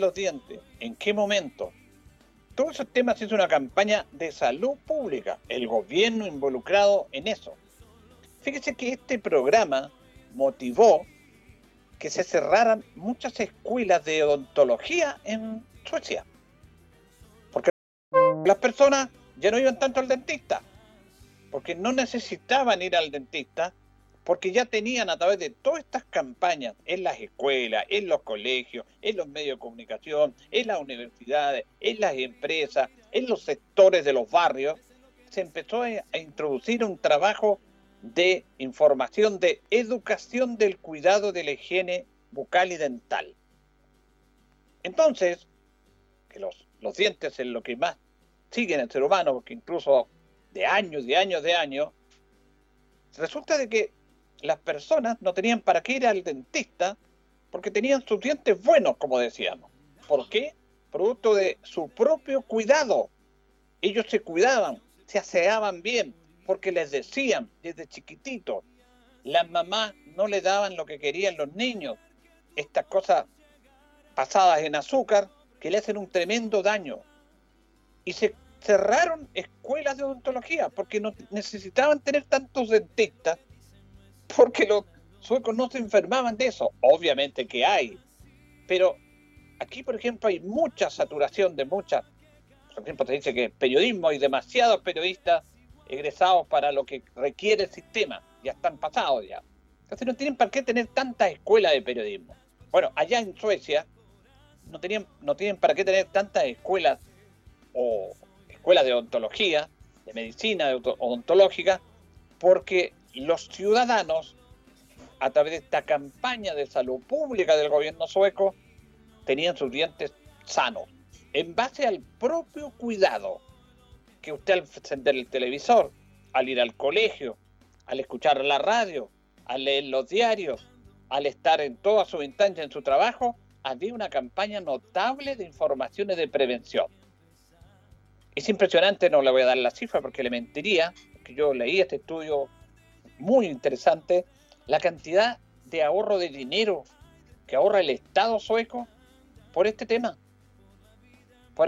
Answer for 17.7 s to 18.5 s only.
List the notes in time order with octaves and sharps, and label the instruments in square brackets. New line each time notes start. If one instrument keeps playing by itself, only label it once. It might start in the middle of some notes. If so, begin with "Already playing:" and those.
[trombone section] D#3 C5